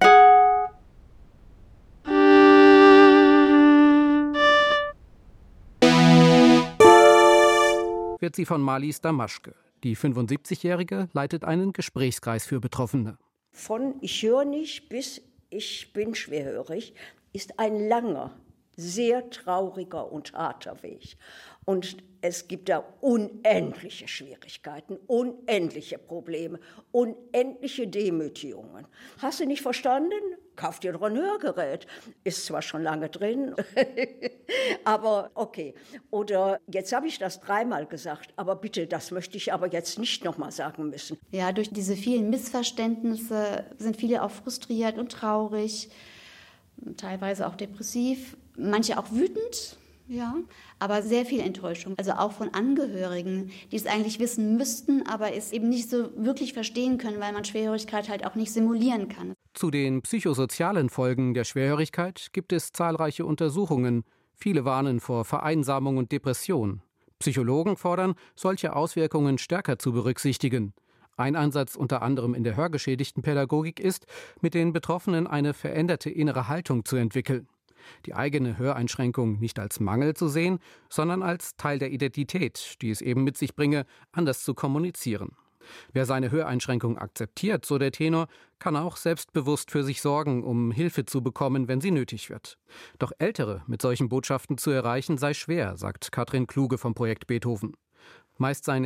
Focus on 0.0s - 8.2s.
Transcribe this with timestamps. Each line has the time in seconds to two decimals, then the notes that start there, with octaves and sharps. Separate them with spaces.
0.01 G#4 F#5
2.12 D4 G4
3.50 D4
4.37 D5
5.82 E3 B3
6.80 F4 A4 D5